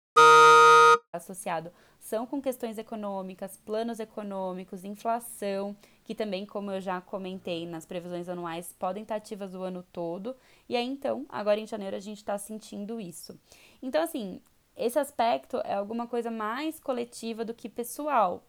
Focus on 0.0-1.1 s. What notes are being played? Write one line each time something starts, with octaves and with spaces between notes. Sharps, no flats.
A#4 D#6